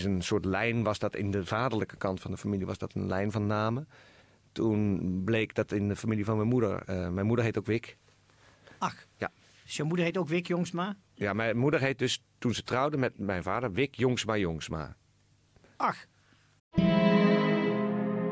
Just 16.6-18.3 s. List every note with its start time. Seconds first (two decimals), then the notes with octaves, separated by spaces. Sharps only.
16.78 D#3 F3 G3 G#3 C4 E4
17.65 C3 F3 G#3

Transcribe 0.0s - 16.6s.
een soort lijn, was dat in de vaderlijke kant van de familie, was dat een lijn van namen. Toen bleek dat in de familie van mijn moeder, eh, mijn moeder heet ook Wik. Ach, Ja. dus je moeder heet ook Wik Jongsma? ja, mijn moeder heet dus, toen ze trouwde met mijn vader, Wik Jongsma Jongsma. Ach,